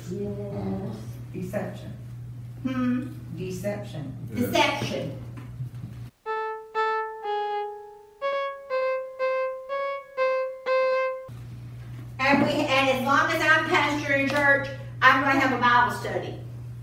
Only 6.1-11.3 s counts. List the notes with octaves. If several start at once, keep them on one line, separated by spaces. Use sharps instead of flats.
A4
A4
G#4
C#5
C5
C5
C#5
C5
C5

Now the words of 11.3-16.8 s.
And we and as long as I'm pastoring church, I'm going to have a Bible study.